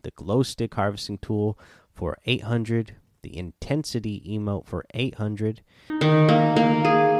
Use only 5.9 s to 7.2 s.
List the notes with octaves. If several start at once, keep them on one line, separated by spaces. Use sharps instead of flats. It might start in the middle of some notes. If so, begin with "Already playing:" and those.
Already playing: D#4
D#3
A#3
A#3
G#4